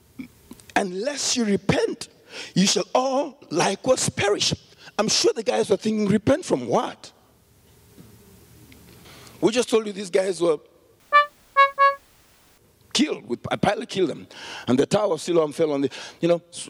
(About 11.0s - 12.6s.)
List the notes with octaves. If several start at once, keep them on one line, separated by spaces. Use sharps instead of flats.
D5
C#5
C#5